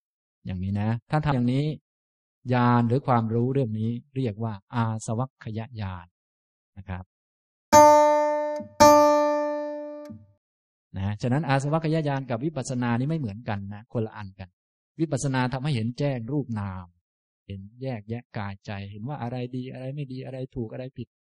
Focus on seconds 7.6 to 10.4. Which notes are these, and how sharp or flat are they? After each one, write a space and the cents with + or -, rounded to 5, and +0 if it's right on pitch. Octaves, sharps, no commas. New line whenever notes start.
D4 +30
D4 +15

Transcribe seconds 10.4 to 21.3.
นะฉะนั้นอาสวัคยญาณกับวิปัสสนานี้ไม่เหมือนกันนะคนละอันกันวิปัสสนาทำให้เห็นแจ้งรูปนามเห็นแยกแยะกายใจ เห็นว่าอะไรดีอะไรไม่ดีอะไรถูกอะไรผิด